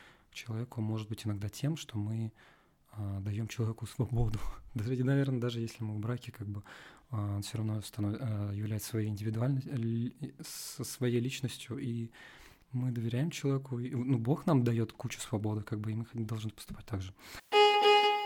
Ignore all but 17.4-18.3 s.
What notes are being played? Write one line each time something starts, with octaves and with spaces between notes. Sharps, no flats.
G#4
G#4